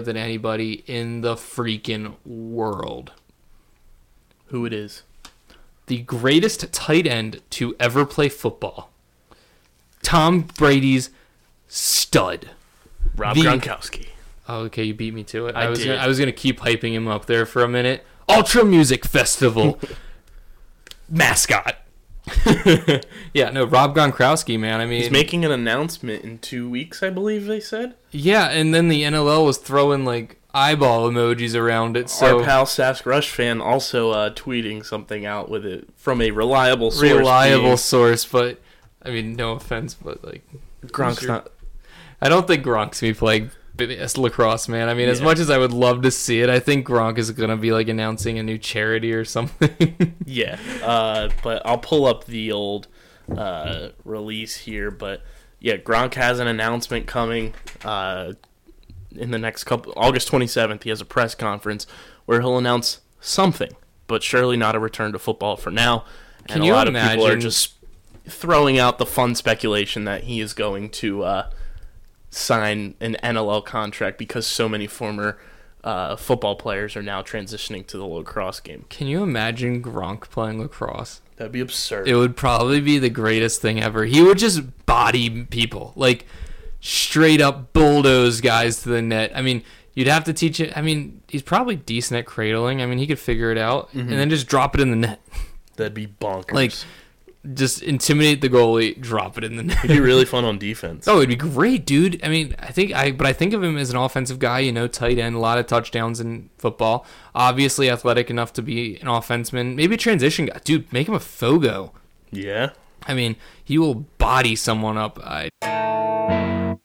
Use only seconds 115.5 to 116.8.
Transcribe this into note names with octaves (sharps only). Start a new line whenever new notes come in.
A2 D#3 A3
F#2 A#3 E4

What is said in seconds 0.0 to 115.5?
than anybody in the freaking world. Who it is? The greatest tight end to ever play football. Tom Brady's stud. Rob The- Gronkowski. Oh, okay, you beat me to it. I was did. Gonna, I was gonna keep hyping him up there for a minute. Ultra Music Festival mascot. yeah, no, Rob Gronkowski, man. I mean, He's making an announcement in two weeks, I believe they said. yeah, and then the NLL was throwing like eyeball emojis around it. So Our pal Sask Rush fan also uh, tweeting something out with it from a reliable source. reliable being source, but I mean, no offense, but like, Gronk's Sure. not. I don't think Gronk's gonna be playing as lacrosse, man. I mean, as much as I would love to see it, I think Gronk is gonna be like announcing a new charity or something. Yeah, uh, but I'll pull up the old uh, release here. But yeah, Gronk has an announcement coming uh, in the next couple. August 27th, he has a press conference where he'll announce something, but surely not a return to football for now. Can you a lot of people are just throwing out the fun speculation that he is going to uh, sign an NLL contract because so many former uh, football players are now transitioning to the lacrosse game. Can you imagine Gronk playing lacrosse? That'd be absurd. It would probably be the greatest thing ever. He would just body people, like straight up bulldoze guys to the net. I mean, you'd have to teach it. I mean, he's probably decent at cradling. I mean, he could figure it out and then just drop it in the net. That'd be bonkers. Like, just intimidate the goalie, drop it in the net. it'd be really fun on defense. Oh, it'd be great, dude. I mean, I think I, but I think of him as an offensive guy. You know, tight end, a lot of touchdowns in football. Obviously, athletic enough to be an offenseman. Maybe a transition guy, dude. Make him a fogo. Yeah, I mean, he will body someone up. I